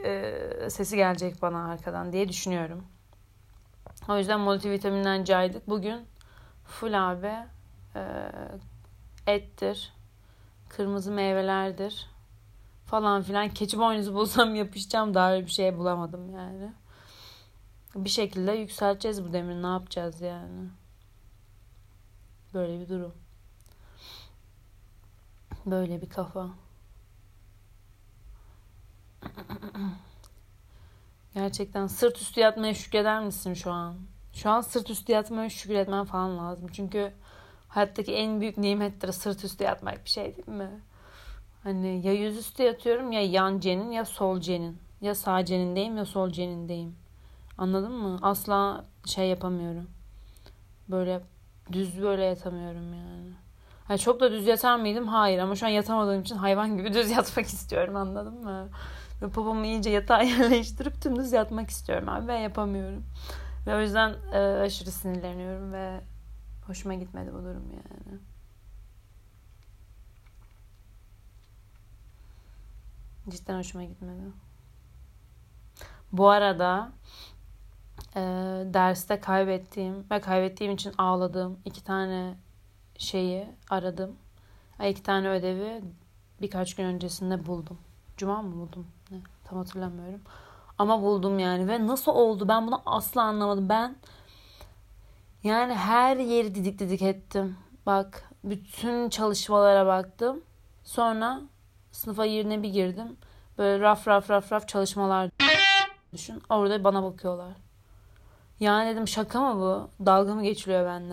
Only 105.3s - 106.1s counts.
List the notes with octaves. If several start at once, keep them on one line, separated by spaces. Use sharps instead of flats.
C#4
D#4
G4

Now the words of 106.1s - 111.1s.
düşün. Orada bana bakıyorlar. Yani dedim şaka mı bu? Dalga mı geçiliyor bende